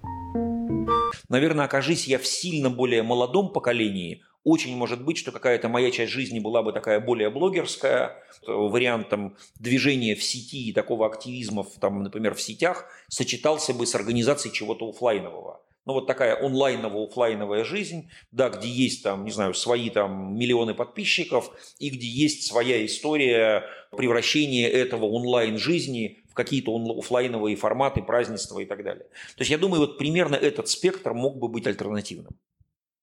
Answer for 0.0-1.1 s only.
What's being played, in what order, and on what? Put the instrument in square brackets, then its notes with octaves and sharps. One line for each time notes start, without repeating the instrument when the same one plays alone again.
[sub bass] F2 [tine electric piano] A5 A#5
[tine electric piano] A#3
[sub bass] D#2 [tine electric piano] C#3 A3 E4
[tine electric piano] A#4 A#5 [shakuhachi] D6